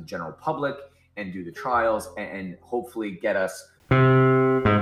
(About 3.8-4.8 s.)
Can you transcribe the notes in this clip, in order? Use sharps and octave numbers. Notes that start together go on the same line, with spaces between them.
C3
G#2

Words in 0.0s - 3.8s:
general public and do the trials and, and hopefully get us